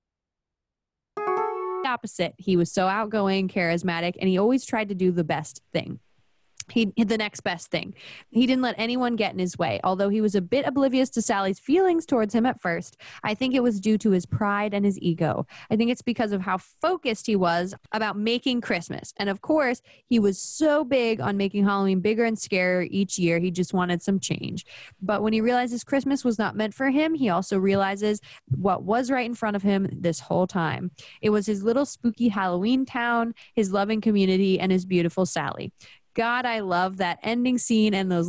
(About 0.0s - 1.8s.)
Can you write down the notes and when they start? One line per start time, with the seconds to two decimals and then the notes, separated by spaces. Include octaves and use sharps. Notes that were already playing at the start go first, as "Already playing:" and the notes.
1.17 G#4
1.27 F#4
1.37 A4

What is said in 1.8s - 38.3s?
opposite. He was so outgoing, charismatic, and he always tried to do the best thing. He the next best thing. He didn't let anyone get in his way. Although he was a bit oblivious to Sally's feelings towards him at first, I think it was due to his pride and his ego. I think it's because of how focused he was about making Christmas. And of course, he was so big on making Halloween bigger and scarier each year. He just wanted some change. But when he realizes Christmas was not meant for him, he also realizes what was right in front of him this whole time. It was his little spooky Halloween town, his loving community, and his beautiful Sally. God, I love that ending scene and those